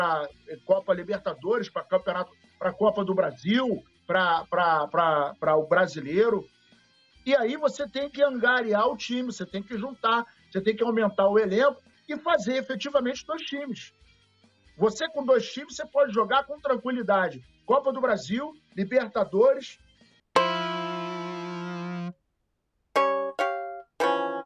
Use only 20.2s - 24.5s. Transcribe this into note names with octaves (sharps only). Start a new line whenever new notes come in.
F3 E4 C5
G3 C#4 C#5
G4 C#5 F5
E3 F3 B3 C#4